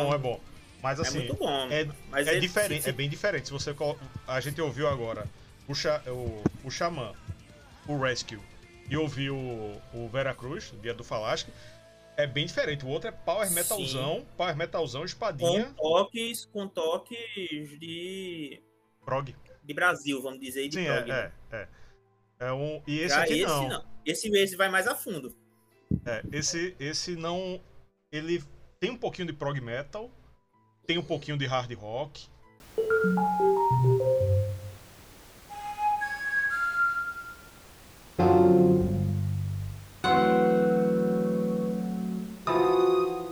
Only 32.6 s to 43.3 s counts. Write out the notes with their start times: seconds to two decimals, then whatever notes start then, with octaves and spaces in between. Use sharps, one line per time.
32.78 A4
32.90 F6
33.04 F#3
33.17 G#5
33.40 G4
33.57 A#5
33.71 B2
33.84 G4
34.00 C5
34.21 G2
35.50 G#5
36.01 G#6
36.51 F6
38.19 F#2 D3 F3 F#3 C4 F4
38.81 G1
40.04 E3 F#3 A3 C4 F#4 F#5 C6
42.47 E3 F3 F#4 D#6